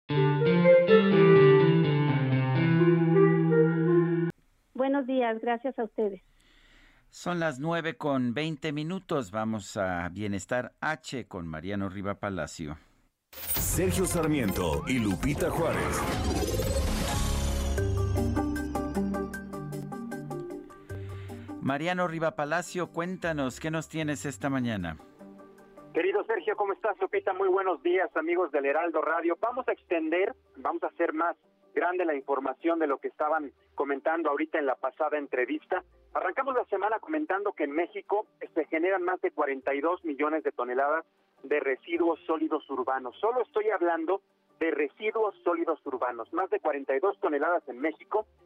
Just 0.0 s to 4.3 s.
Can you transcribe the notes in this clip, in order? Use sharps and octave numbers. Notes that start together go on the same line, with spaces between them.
D3
G4
A#4
F3
C5
G3 A4
E3 G4
D3
E3
D3
C3
C3
E3
F4
G4
A#4
F4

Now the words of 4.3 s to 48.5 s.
Buenos días, gracias a ustedes. Son las nueve con veinte minutos. Vamos a Bienestar H con Mariano Riva Palacio. Sergio Sarmiento y Lupita Juárez. Mariano Riva Palacio, cuéntanos, ¿qué nos tienes esta mañana? Querido Sergio, ¿cómo estás, Lupita? Muy buenos días, amigos del Heraldo Radio. Vamos a extender, vamos a hacer más grande la información de lo que estaban comentando ahorita en la pasada entrevista. Arrancamos la semana comentando que en México se generan más de 42 millones de toneladas de residuos sólidos urbanos. Solo estoy hablando de residuos sólidos urbanos, más de 42 toneladas en México